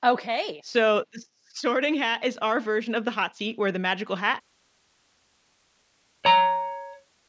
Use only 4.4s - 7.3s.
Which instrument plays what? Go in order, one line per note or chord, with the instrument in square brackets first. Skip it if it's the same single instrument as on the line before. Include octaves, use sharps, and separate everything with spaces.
[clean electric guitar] C#5 A#5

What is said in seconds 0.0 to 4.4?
Okay. So the sorting hat is our version of the hot seat where the magical hat